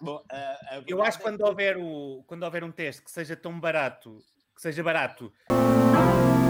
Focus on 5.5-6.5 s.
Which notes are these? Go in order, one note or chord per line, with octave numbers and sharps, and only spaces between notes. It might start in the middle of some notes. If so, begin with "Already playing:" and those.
Already playing: A#2 A3 C4
C2 C3 F3 A#3 E4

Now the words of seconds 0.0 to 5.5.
Bom, uh, eu acho que quando houver, o, quando houver um teste que seja tão barato, que seja barato